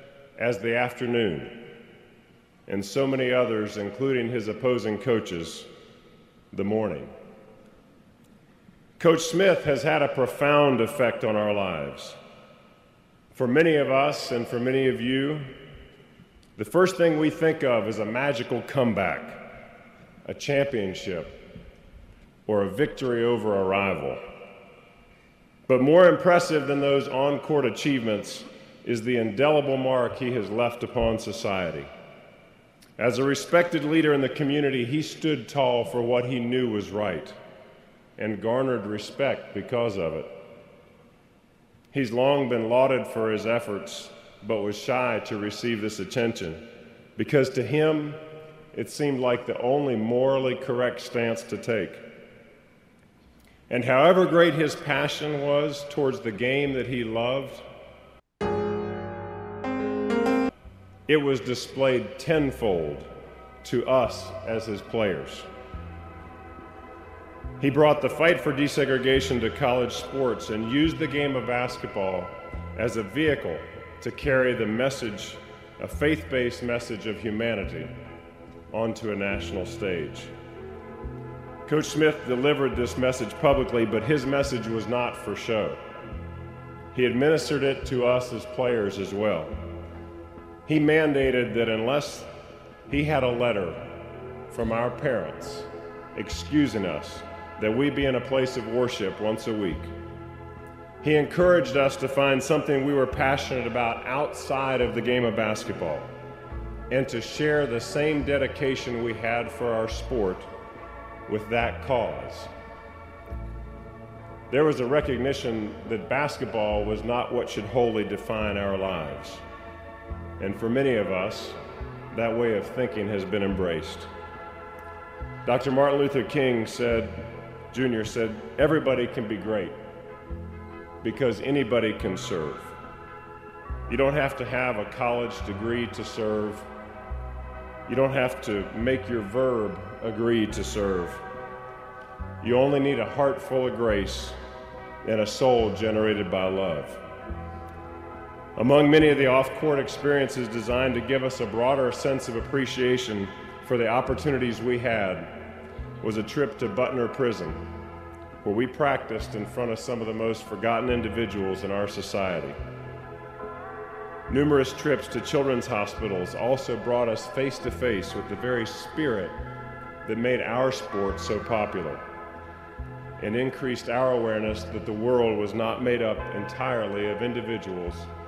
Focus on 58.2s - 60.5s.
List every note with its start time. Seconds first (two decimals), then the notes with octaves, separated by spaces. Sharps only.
58.41 G#1 G2 F3 G#4
59.64 C4
59.80 G#3
60.10 A#3
60.26 C4